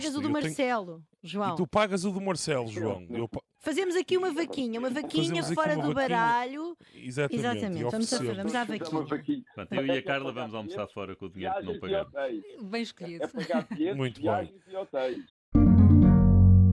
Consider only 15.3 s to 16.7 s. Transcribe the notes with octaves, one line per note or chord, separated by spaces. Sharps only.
F#1 A#3 D4
F#2 F#3 A#3
G#3 B3
D3 A#3 D4
F#1 F#3 A#3
F#1
F#2